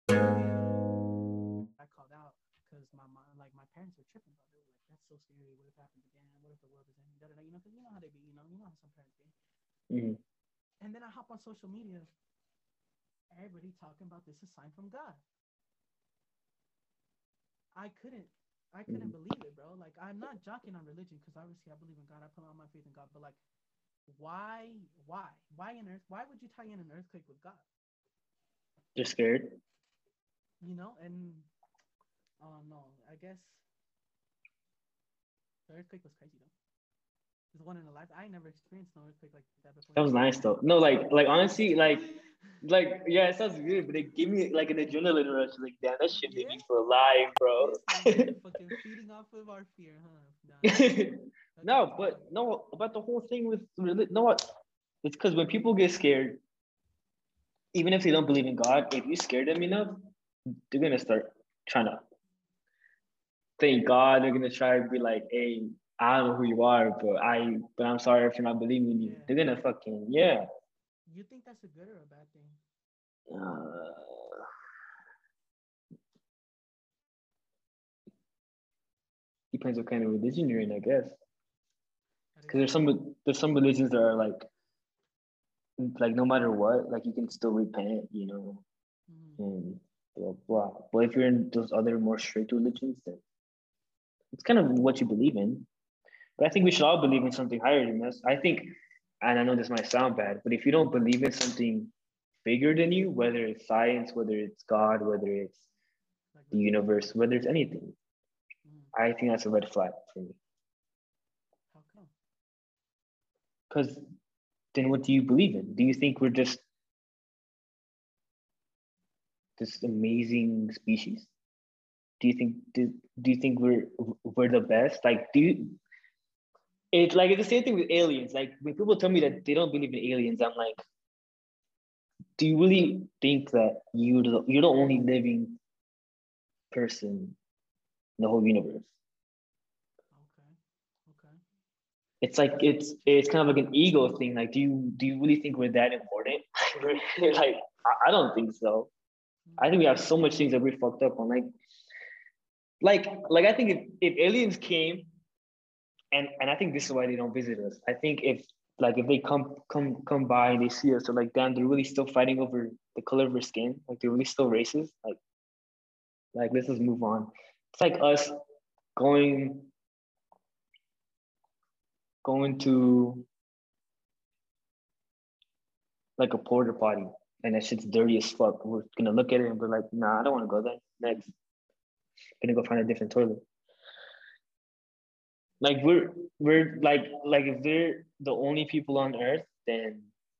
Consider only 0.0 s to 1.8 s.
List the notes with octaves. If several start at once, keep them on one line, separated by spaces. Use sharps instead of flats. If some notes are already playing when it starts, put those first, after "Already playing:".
G#2 B3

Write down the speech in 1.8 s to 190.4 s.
I called out because my mom, like my parents were tripping about it. They were like, "That's so scary. What if it happens again? What if the world is ending?" Da, da, da. You know, because you know how they be. You know, you know how some parents be. Mhm. And then I hop on social media. Everybody talking about this is a sign from God. I couldn't I couldn't believe it, bro. Like I'm not joking on religion because obviously I believe in God. I put all my faith in God, but like, why, why, why an earth? Why would you tie in an earthquake with God? You're scared. You know, and oh no, I guess the earthquake was crazy though. It's one in a life. I never experienced an earthquake like that before. That was nice though. No, like like honestly, like like yeah, it sounds good, but it gave me like an adrenaline rush. Like damn, that shit made Yeah. me feel alive, bro. Yes, man, you're fucking feeding off of our fear, huh? Nah, no, but no about the whole thing with reli- no what it's because when people get scared, even if they don't believe in God, if you scare them enough, they're gonna start trying to thank God. They're gonna try to be like, hey, I don't know who you are, but I but I'm sorry if you're not believing in you. Yeah. They're gonna fucking yeah. You think that's a good or a bad thing? Uh, depends what kind of religion you're in, I guess. Because there's some there's some religions that are like like no matter what, like you can still repent, you know, Mhm. and blah blah. But if you're in those other more strict religions, then it's kind of what you believe in. But I think we should all believe in something higher than us. I think, and I know this might sound bad, but if you don't believe in something bigger than you, whether it's science, whether it's God, whether it's the universe, whether it's anything. I think that's a red flag for me. How come? Because then what do you believe in? Do you think we're just this amazing species? Do you think do, do you think we're we're the best? Like do you it's like it's the same thing with aliens. Like when people tell me that they don't believe in aliens, I'm like, do you really think that you the, you're the only living person in the whole universe? Okay. Okay. it's like it's it's kind of like an ego thing. Like, do you do you really think we're that important? like, I, I don't think so. I think we have so much things that we're fucked up on. Like, like, like I think if, if aliens came, and and I think this is why they don't visit us. I think if like if they come come come by and they see us, they're like, damn, they're really still fighting over the color of our skin. Like they're really still racist. Like, like let's just move on. It's like us going going to like a porter potty and that shit's dirty as fuck. We're gonna look at it and be like, nah, I don't want to go there. Next, gonna go find a different toilet. Like we're we're like like if they're the only people on Earth, then